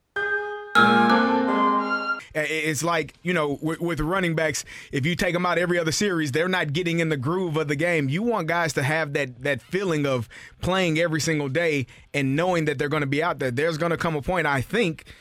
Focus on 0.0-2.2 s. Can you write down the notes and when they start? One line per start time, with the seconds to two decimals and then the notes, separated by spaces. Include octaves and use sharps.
0.16 G#4 G6
0.75 A#2 G#3 A#3 G#5 E6 F6
1.10 A#3 C4 A4 D6 F#6
1.48 G#3 C6
1.81 F6